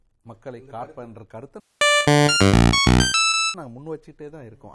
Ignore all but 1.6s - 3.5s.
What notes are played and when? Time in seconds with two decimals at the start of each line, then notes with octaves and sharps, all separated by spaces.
1.81 D5
2.07 D3
2.29 F6
2.41 G2
2.53 A#1
2.73 C#6
2.86 B1
3.00 G6
3.14 E6
3.33 E6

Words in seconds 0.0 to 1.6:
மக்களை காப்பன்ற கருத்தை.